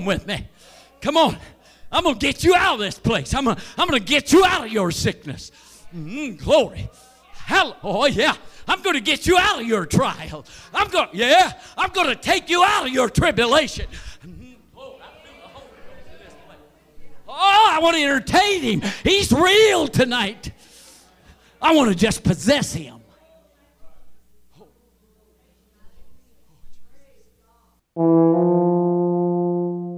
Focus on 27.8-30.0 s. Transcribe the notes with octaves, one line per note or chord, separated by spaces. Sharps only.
E3
F3